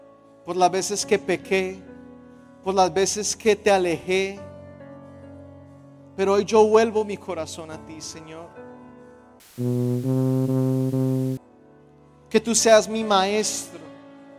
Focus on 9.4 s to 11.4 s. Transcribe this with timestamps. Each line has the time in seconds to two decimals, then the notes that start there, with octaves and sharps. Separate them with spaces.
9.59 B2
10.04 C3
10.48 C3
10.93 C3